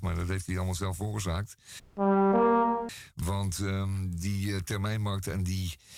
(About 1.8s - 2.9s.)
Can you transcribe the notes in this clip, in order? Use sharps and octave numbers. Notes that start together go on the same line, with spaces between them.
G3
A#3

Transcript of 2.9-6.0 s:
Want ehm, die eh, termijnmarkt en die,